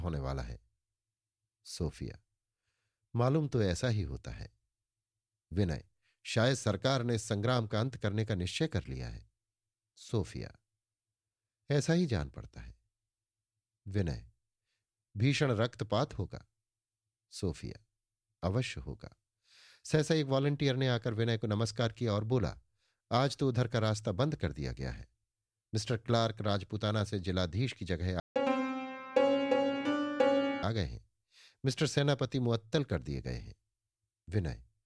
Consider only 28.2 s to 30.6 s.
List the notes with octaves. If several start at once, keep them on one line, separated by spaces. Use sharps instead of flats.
C#4
C4
C#4
C#4
D4
C#4